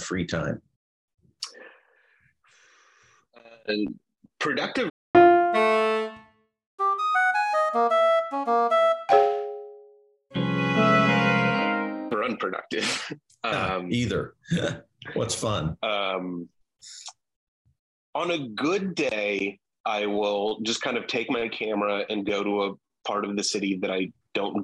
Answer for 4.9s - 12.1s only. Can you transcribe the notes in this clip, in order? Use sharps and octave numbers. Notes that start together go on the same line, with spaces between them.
F4
A3
G4
D#6
F#5
G#5
D#5
A#3
E5
C#4
A#3
E5
G#4 C#5 F5 G5
C2 F3 C#4 G#4 B4
G#3 A3 A4 E5
G#3 A#4 C5 F5
C4 D#4